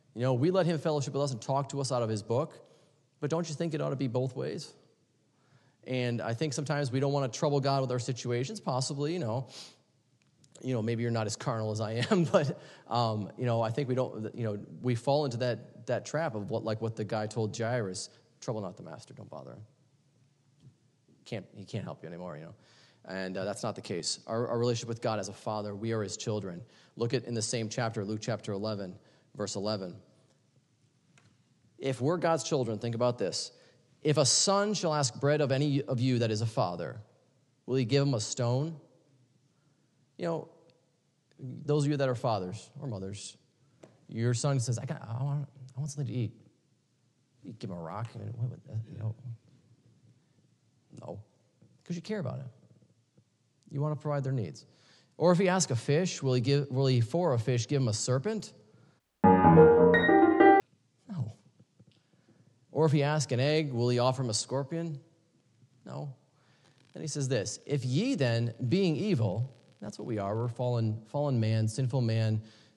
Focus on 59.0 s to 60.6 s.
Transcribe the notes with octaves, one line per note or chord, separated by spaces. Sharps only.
F#2
E2
A#3
F2
A#6
G4
F4
G4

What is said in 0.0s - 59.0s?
You know, we let Him fellowship with us and talk to us out of His book, but don't you think it ought to be both ways? And I think sometimes we don't want to trouble God with our situations, possibly, you know. You know, maybe you're not as carnal as I am, but um, you know, I think we don't. You know, we fall into that that trap of what, like what the guy told Jairus: "Trouble not the master, don't bother him. Can't he can't help you anymore?" You know, and uh, that's not the case. Our, our relationship with God as a father, we are His children. Look at in the same chapter, Luke chapter 11, verse 11. If we're God's children, think about this. If a son shall ask bread of any of you that is a father, will he give him a stone? You know, those of you that are fathers or mothers, your son says, I, got, I, want, I want something to eat. You give him a rock. I what that, uh, you know? No, because you care about him. You want to provide their needs. Or if he asks a fish, will he, give, will he for a fish give him a serpent?